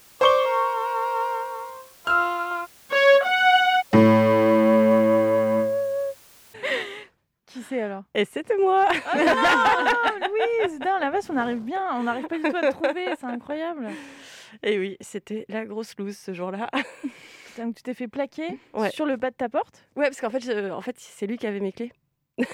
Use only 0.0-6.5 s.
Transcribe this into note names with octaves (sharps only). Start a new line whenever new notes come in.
C5 D5 C#6 G7
A#4
F4 E6 F6
C#5
F#5
A2 C#5